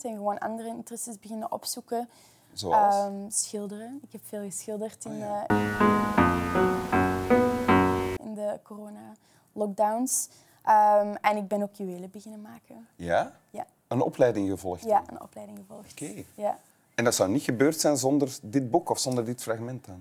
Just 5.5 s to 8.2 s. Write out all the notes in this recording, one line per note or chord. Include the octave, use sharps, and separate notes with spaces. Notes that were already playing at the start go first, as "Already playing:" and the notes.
Already playing: G#2
G#3
F2
F#3
F#2
B3
F#2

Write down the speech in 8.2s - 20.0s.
eh, in de corona-lockdowns. Ehm, en ik ben ook juwelen beginnen maken. ja? Ja, Een opleiding gevolgd? ja een opleiding gevolgd. Oké. Ja. En dat zou niet gebeurd zijn zonder dit boek of zonder dit fragment dan?